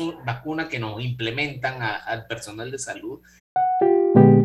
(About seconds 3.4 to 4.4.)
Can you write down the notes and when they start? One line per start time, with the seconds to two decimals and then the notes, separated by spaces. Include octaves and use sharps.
3.56 F#5
3.81 F4 G4
4.15 A#2 D3 G#3 B3 G4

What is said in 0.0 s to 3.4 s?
vacuna que nos implementan al personal de salud